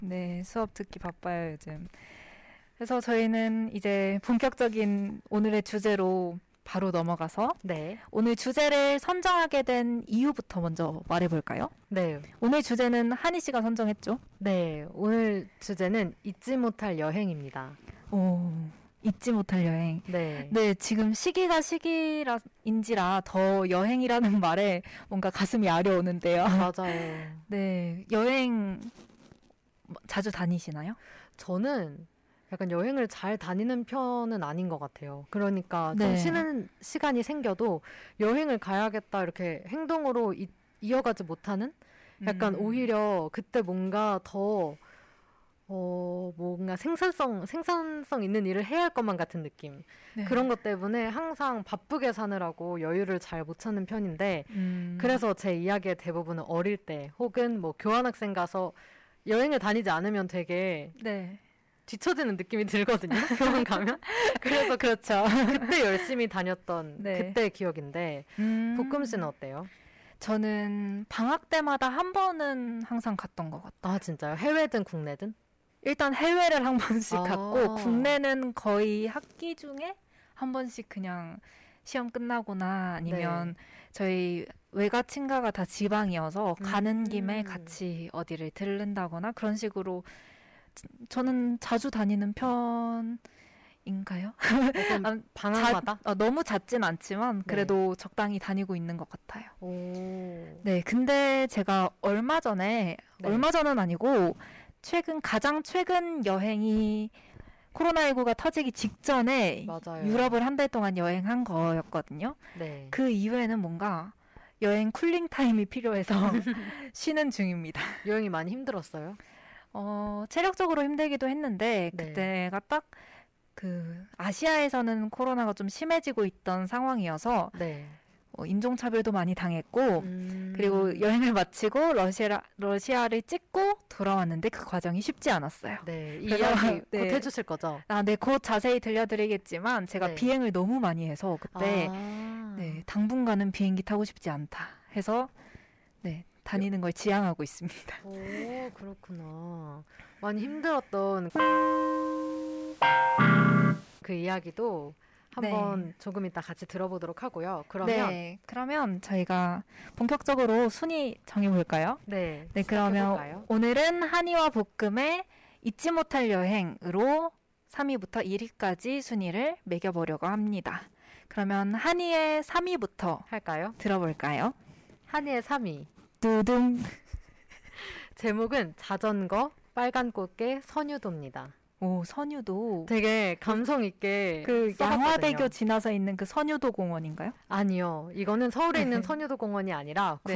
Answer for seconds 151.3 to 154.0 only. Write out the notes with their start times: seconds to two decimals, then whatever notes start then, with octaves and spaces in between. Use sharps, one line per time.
151.35 D#4 C5
152.82 C5 F5 G5 A#5
153.18 C3 E3 G3 G#3 A#3